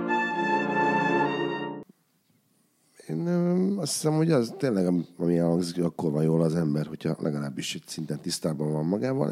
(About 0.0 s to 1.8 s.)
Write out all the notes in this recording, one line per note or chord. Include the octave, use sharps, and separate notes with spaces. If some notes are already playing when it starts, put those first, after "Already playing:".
Already playing: F3 A#3 D4 F4
A5
D3 F3 G#3 C#4 F4 A5
A5
A#5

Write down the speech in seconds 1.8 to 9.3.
én azt hiszem, hogy az tényleg, ami elhangzik, akkor van jól az ember, hogyha legalábbis egy szinten tisztában van magával.